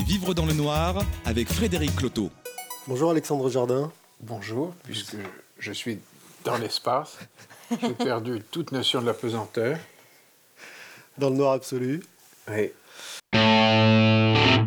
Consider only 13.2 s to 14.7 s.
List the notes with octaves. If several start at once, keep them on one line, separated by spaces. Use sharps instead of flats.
A2
D3
C3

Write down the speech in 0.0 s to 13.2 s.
Vivre dans le noir avec Frédéric Cloteau. Bonjour Alexandre Jardin. Bonjour, puisque je suis dans l'espace, j'ai perdu toute notion de la pesanteur. Dans le noir absolu. Oui,